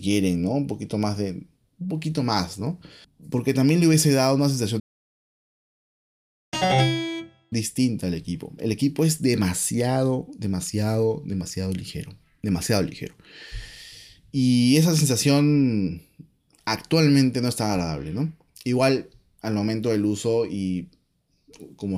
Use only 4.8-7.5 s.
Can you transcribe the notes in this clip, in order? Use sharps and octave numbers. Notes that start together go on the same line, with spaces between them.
D#4
F#3
C3
E4